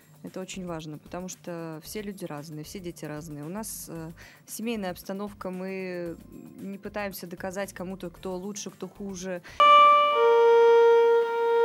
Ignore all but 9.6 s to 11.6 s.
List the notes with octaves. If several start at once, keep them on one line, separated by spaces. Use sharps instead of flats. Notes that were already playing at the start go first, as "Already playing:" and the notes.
Already playing: D5
A#4
A#4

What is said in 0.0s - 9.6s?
Это очень важно, потому что все люди разные, все дети разные. У нас э, семейная обстановка, мы не пытаемся доказать кому-то, кто лучше, кто хуже.